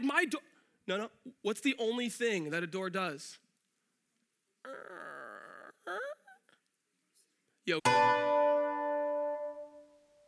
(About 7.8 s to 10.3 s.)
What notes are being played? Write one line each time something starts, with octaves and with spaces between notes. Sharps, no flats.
D4 B4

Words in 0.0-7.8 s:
my door. No, no. What's the only thing that a door does? Yo,